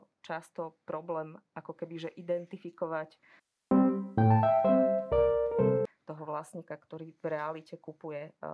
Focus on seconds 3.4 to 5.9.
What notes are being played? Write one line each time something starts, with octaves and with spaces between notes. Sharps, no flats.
G3 C4
A2 G5
A5
E5 G5
G3 C4 C5 E5
C2 A#4 D5
A#4
C3 G3 A4 C5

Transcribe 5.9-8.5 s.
toho vlastníka, ktorý v realite kupuje